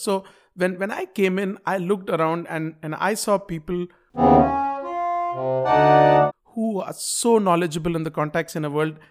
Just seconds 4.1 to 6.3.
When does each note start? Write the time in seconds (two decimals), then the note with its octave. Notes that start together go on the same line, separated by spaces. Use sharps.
4.16 D#2 C#3 E3 B3 C4
4.37 C#4
4.83 F4
5.33 C3
5.65 D2 D#4 D5 F#5 A5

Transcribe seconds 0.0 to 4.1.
So when when I came in, I looked around and and I saw people